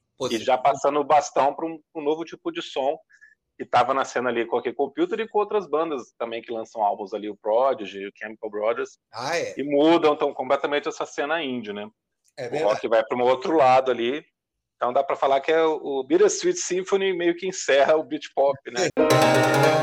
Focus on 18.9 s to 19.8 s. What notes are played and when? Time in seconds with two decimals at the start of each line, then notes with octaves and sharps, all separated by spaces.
18.97 C4 D#4 A#4 D#5
19.10 C3
19.22 A#2
19.34 C3
19.43 A#2
19.54 C#3
19.63 D#3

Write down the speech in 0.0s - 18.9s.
e já passando o bastão para um, um, novo tipo de som que estava nascendo ali com o Computer e com outras bandas também que lançam álbuns ali, o Prodigy, o Chemical Brothers, ah, é. e mudam tão completamente essa cena indie, né? É o rock vai para um outro lado ali. Então dá para falar que é o, Bittersweet Symphony meio que encerra o Britpop, né?